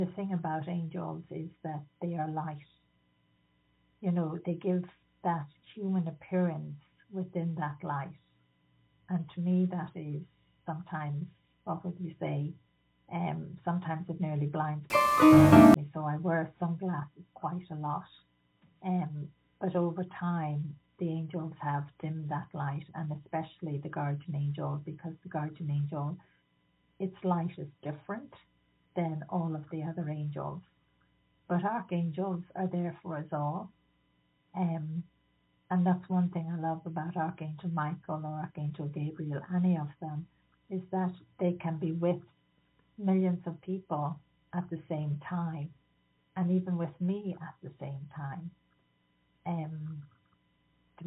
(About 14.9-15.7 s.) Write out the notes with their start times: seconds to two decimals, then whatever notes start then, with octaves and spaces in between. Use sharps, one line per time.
14.91 D5 C6 C7 D7 E7
15.18 D#4 B4 D#6
15.32 G1 D2
15.52 G#3 A#3 D4 D#4 G4 E5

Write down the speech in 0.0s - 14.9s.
the thing about angels is that they are light. You know, they give that human appearance within that light. And to me, that is sometimes, what would you say, um, sometimes it nearly blinds